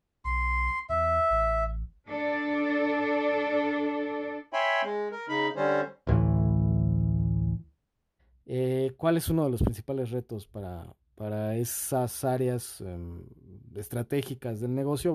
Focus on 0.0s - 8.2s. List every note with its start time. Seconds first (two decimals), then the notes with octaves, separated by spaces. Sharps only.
0.25 B1 C6
0.89 E2 E5
1.30 A1
2.08 D4 A4 D5
4.53 C#5 E5 G5 G#5 B5 C6
4.83 G#3
5.12 A#4
5.29 C#3 D#4 B5
5.56 D3 G3 C#4 C5
6.07 A1 D2 A2 E3